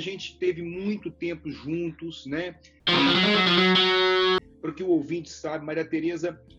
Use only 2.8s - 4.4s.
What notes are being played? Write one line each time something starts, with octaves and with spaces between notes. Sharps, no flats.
F3
C3
C#3
F3
F#3
G#3
F#3
F3
F#3
F#3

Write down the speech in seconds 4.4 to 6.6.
Porque o ouvinte sabe, Maria Tereza